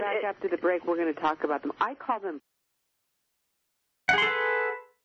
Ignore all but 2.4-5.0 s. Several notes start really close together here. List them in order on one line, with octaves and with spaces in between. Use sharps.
F#5 G#4 C6 A4 B4